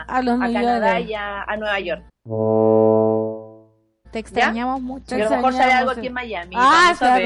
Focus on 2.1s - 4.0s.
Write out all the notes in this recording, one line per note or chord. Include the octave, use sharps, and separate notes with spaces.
A2